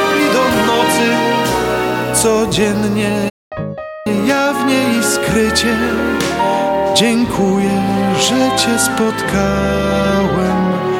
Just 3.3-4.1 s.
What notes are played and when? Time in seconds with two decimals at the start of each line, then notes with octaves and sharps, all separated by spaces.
3.52 D#5
3.57 G#2 D#3 G#3 C#5
3.78 D#5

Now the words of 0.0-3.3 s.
i do nocy. Codziennie,